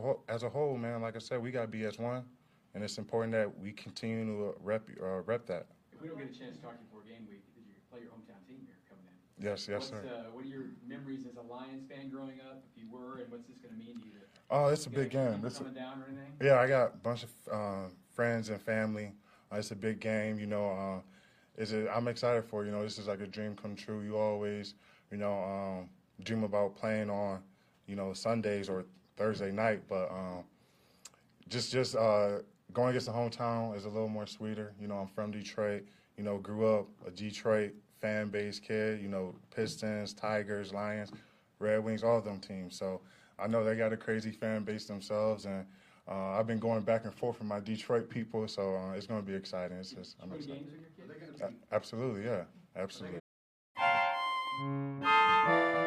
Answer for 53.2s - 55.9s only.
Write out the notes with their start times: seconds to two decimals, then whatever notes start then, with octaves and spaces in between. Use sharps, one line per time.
53.77 C#5 F5 G5 A5 A#5 C6
54.12 C6
54.54 C#3
55.04 A4 A5 C6 D#6 F6 G6
55.45 E3 D5 F5 A6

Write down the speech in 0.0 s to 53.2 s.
whole. As a whole, man. Like I said, we got as one, and it's important that we continue to rep uh, rep that. If we don't get a chance to talk to you before game week, did you play your hometown team here? Yes, yes, what's, sir. Uh, what are your memories as a Lions fan growing up, if you were, and what's this going to mean to you? Oh, it's a big game. It's a- coming down or anything? Yeah, I got a bunch of uh, friends and family. Uh, it's a big game, you know. Uh, it's a, I'm excited for you know. This is like a dream come true. You always, you know, um, dream about playing on, you know, Sundays or Thursday night, but um, just just uh, going against the hometown is a little more sweeter. You know, I'm from Detroit. You know, grew up a Detroit fan base kid. You know, Pistons, Tigers, Lions, Red Wings, all of them teams. So I know they got a crazy fan base themselves, and uh, I've been going back and forth with my Detroit people. So uh, it's going to be exciting. It's just I'm Go to excited. games with your Are they be, Absolutely, yeah, are they absolutely.